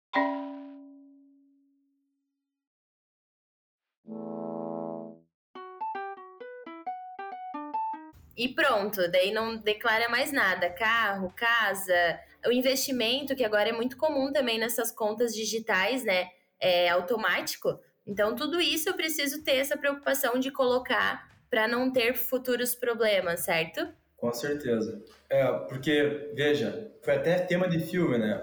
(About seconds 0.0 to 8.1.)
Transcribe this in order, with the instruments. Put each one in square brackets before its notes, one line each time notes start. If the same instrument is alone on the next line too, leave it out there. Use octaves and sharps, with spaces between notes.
[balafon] C#4 D5 E5 G5 B5 C6
[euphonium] E2 [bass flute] A3
[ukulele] F#4
A5
G4
F#4
B4
E4
F#5
G4
F#5
D4
A5
D#4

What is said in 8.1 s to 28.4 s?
e pronto, daí não declara mais nada. Carro, casa, o investimento, que agora é muito comum também nessas contas digitais, né? É automático. Então, tudo isso eu preciso ter essa preocupação de colocar para não ter futuros problemas, certo? Com certeza. É, porque, veja, foi até tema de filme, né?